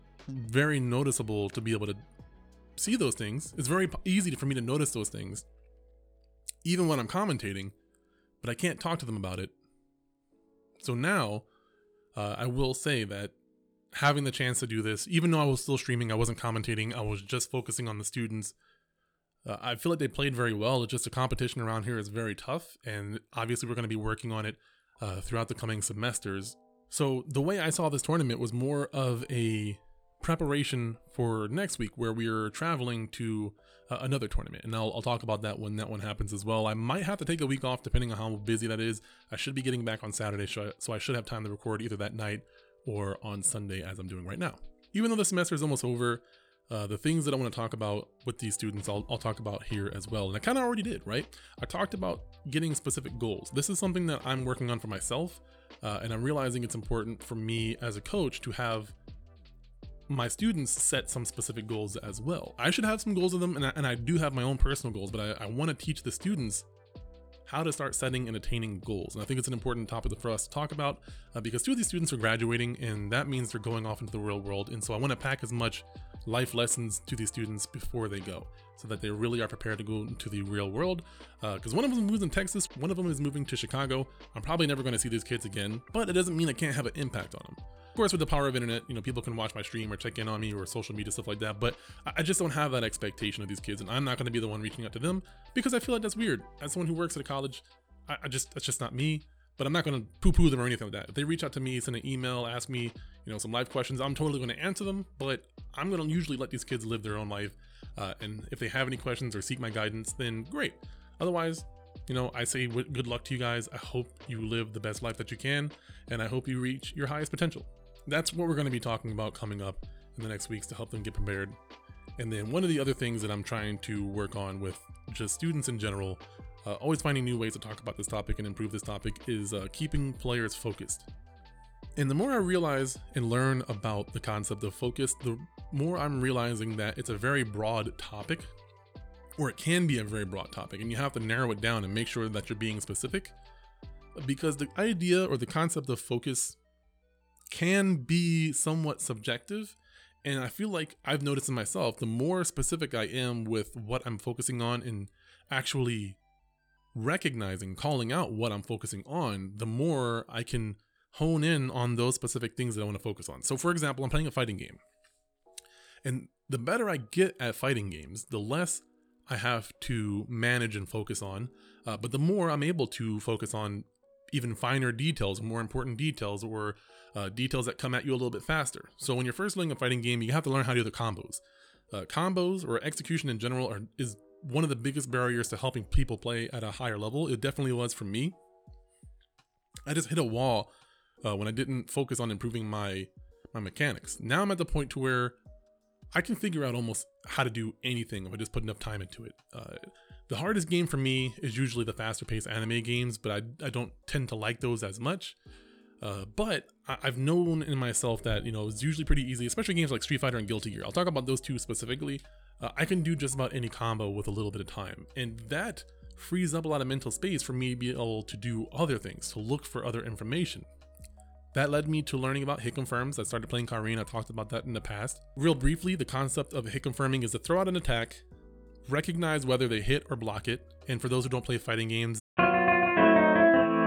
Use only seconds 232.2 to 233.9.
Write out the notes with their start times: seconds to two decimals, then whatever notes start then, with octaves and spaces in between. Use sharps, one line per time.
232.39 F#3 B3 F4
232.54 F4
232.68 F4
232.83 F4
232.97 F#3 A3 C4 E4
233.16 D#4
233.35 E4
233.54 E3 A3 C4